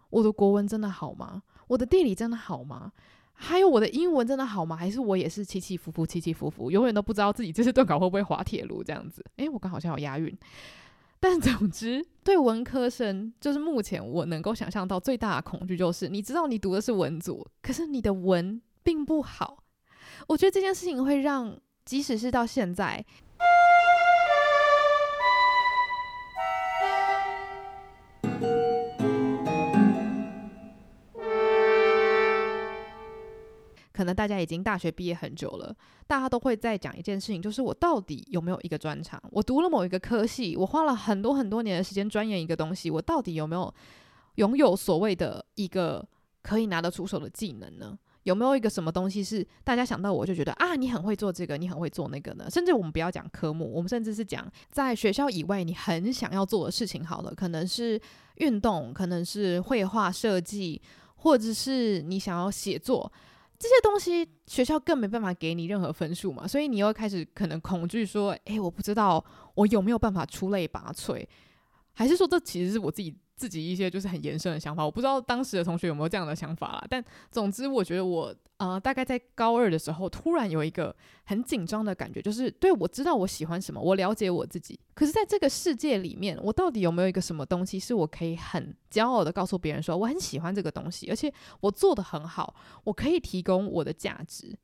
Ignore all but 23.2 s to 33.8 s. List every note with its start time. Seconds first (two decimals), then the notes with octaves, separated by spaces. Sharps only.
23.42 F5
24.28 D5
25.21 B5
26.36 E5 F#5 A#5
26.81 G4
28.24 F#2 D#3 B3 C#4
28.41 A#4 F#5
28.99 C3 C4 E4 G4 G#4
29.45 F2 D#3 D#5 G#5
29.73 F#3 G#3 C4 G4 C#5
29.94 E5
31.17 G#3 A3 G4 A4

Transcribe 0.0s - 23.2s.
我的国文真的好吗？我的地理真的好吗？还有我的英文真的好吗？还是我也是起起伏伏，起起伏伏，永远都不知道自己这次段考会不会滑铁卢这样子？诶，我刚好像有押韵。但总之，对文科生，就是目前我能够想象到最大的恐惧就是，你知道你读的是文组，可是你的文并不好。我觉得这件事情会让。即使是到现在，